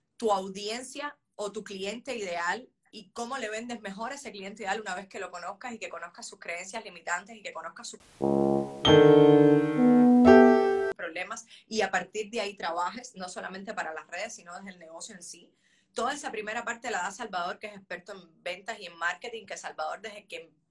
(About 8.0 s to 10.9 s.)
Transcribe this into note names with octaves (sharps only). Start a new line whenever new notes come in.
C#2
D3 D#3 A4 G7
B3
G4 A4 E5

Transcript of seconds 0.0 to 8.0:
tu audiencia o tu cliente ideal y cómo le vendes mejor a ese cliente ideal una vez que lo conozcas y que conozcas sus creencias limitantes y que conozcas sus